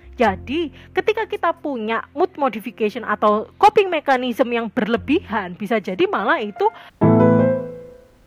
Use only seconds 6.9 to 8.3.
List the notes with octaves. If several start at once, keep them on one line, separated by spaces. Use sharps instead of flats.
A2 E3 B3 E4 A4
B4
C5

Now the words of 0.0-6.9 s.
jadi, ketika kita punya mood modification atau coping mechanism yang berlebihan, bisa jadi malah itu